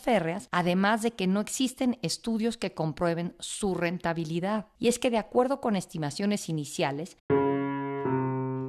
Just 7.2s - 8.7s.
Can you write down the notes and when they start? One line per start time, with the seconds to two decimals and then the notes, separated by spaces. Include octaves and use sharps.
7.30 C#3
8.05 C3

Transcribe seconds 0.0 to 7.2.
férreas, además de que no existen estudios que comprueben su rentabilidad. Y es que de acuerdo con estimaciones iniciales,